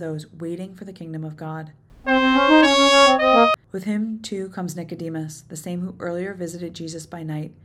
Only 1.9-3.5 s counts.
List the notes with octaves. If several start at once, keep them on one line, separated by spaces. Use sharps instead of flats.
C4 C5
C4
C#4
D#4
C#4 C#5
C#4
C#4
C4
C4 D#5
A#3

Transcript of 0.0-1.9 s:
those waiting for the kingdom of God.